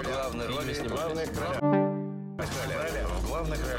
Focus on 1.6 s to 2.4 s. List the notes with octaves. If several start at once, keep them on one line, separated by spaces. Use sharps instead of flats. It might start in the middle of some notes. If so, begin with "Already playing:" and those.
Already playing: D3 G3 D4
G3